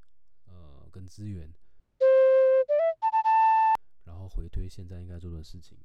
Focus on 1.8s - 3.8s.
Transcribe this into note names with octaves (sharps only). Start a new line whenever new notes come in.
C5
D5
E5
A5
A5
A5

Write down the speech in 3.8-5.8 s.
然后回推现在应该做的事情。